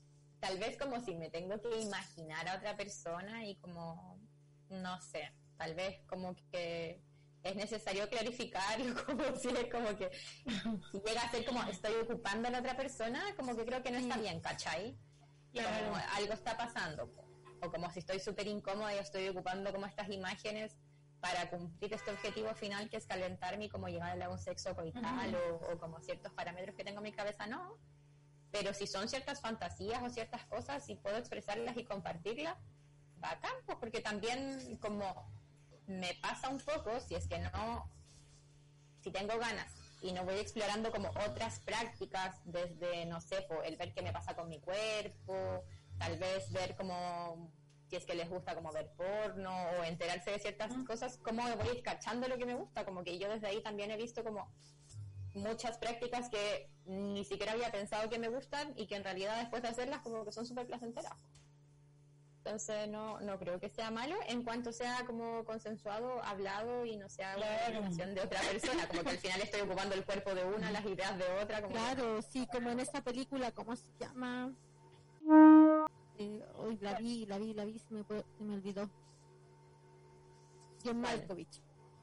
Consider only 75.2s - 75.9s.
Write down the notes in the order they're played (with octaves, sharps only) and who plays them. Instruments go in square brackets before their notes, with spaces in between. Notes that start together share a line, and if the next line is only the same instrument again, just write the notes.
[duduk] D#4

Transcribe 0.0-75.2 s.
tal vez como si me tengo que imaginar a otra persona y como, no sé, tal vez como que es necesario clarificarlo, como si es como que si llega a ser como estoy ocupando a la otra persona, como que creo que no está bien, ¿cachai? Claro. como algo está pasando. O como si estoy súper incómoda y estoy ocupando como estas imágenes para cumplir este objetivo final que es calentarme y como llegar a un sexo coital o, o como ciertos parámetros que tengo en mi cabeza, no. Pero si son ciertas fantasías o ciertas cosas, si puedo expresarlas y compartirlas, bacán, pues porque también como me pasa un poco, si es que no, si tengo ganas y no voy explorando como otras prácticas desde, no sé, po, el ver qué me pasa con mi cuerpo, tal vez ver como si es que les gusta como ver porno o enterarse de ciertas cosas, cómo voy a ir cachando lo que me gusta, como que yo desde ahí también he visto como muchas prácticas que ni siquiera había pensado que me gustan y que en realidad después de hacerlas como que son súper placenteras. Entonces no, no creo que sea malo en cuanto sea como consensuado, hablado y no sea una Claro. imaginación de otra persona, como que al final estoy ocupando el cuerpo de una, las ideas de otra, como Claro, sí, como en esa película, ¿cómo se llama?